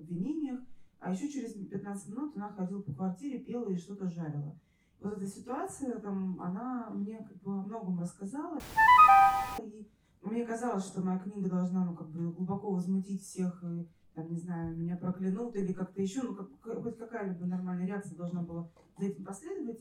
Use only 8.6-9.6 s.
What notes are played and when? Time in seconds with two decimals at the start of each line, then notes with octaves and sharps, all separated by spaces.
8.77 A5
8.88 B5
8.98 D#6
9.08 G5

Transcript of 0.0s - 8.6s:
обвинениях. А еще через 15 минут она ходила по квартире, пела и что-то жарила. Вот эта ситуация, там, она мне как бы о многом рассказала,